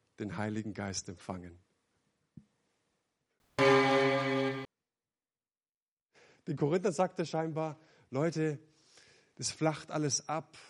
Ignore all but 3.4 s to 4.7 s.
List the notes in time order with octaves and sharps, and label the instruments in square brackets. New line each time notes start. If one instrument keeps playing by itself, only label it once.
[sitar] C3